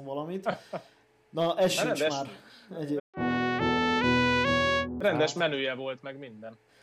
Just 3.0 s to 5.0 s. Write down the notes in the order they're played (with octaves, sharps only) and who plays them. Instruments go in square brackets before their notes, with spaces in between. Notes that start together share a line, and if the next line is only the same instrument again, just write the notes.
[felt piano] E1 E2 B2 [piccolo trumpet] F#4
[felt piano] E1 E2 B2 [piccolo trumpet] A4
[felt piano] E1 E2 B2 [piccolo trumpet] B4
[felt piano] E1 E2 B2 [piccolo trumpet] C#5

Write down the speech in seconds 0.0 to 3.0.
valamit. Na, ez sincs rendes, már. Egyébként.